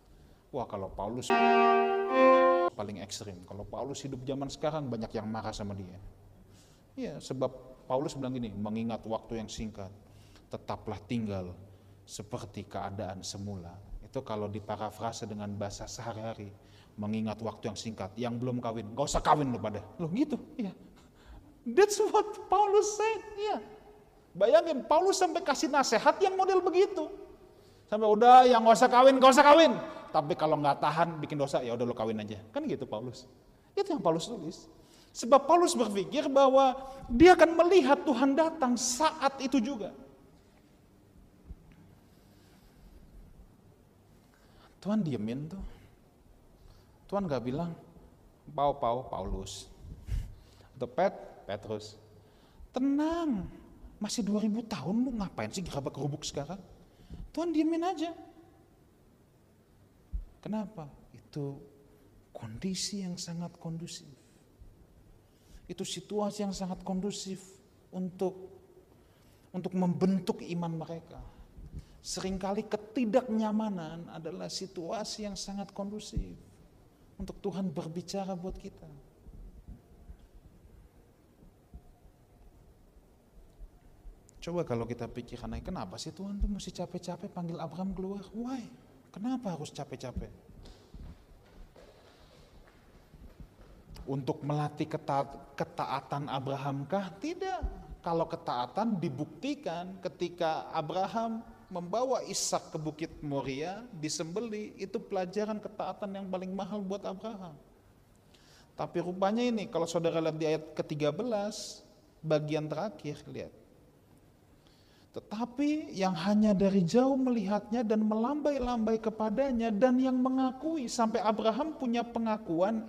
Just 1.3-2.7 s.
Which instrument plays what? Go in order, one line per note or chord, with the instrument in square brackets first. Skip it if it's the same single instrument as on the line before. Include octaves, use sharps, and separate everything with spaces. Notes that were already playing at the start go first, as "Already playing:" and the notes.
Already playing: [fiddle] A#3 [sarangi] G4
[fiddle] C4 [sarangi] F4